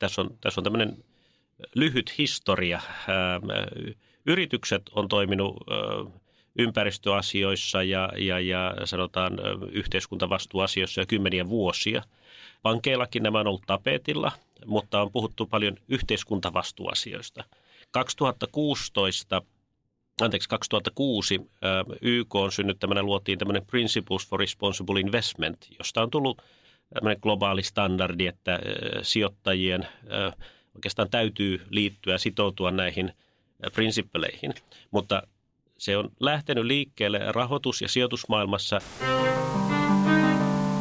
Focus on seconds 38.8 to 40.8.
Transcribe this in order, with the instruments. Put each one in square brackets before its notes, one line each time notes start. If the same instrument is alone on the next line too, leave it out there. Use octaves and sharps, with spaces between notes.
[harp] C3 [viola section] C4
[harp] D#3
D#3
G3
[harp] D3 [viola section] D4
[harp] G3
[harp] D3 [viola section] D#4
[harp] C4
D3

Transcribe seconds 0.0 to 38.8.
tässä on, tässä on tämmöinen lyhyt historia. Yritykset on toiminut ympäristöasioissa ja, ja, ja sanotaan yhteiskuntavastuuasioissa jo kymmeniä vuosia. Pankeillakin nämä on ollut tapetilla, mutta on puhuttu paljon yhteiskuntavastuuasioista. 2016 anteeksi, 2006 YK on synnyttämänä luotiin tämmöinen Principles for Responsible Investment, josta on tullut tämmöinen globaali standardi, että sijoittajien oikeastaan täytyy liittyä sitoutua näihin prinsipeleihin. Mutta se on lähtenyt liikkeelle rahoitus- ja sijoitusmaailmassa